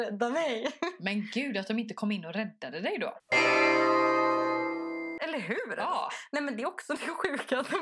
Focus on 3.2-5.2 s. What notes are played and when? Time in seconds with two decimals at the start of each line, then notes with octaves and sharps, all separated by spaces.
3.32 B2 G3 D4 E4 C5 D#5 C7